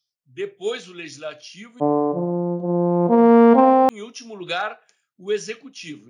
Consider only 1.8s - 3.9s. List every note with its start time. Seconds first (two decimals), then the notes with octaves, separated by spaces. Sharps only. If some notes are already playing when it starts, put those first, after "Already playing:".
Already playing: D3
2.14 F3
2.62 F3
3.09 A#3
3.56 C4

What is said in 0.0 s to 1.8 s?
depois o legislativo,